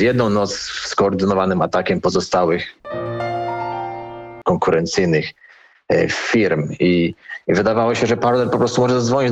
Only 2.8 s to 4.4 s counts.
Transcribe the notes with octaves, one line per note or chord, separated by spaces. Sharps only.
D5
A#2 F3 D#5
D5
F5
A#5
A5
G5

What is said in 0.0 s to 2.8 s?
jedną noc skoordynowanym atakiem pozostałych